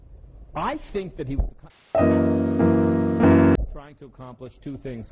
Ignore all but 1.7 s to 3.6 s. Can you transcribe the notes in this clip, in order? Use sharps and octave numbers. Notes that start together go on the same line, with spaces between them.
E5
F#2 E3 A#3 D#5
F#2 E3 A#3
F#2 E3 A#3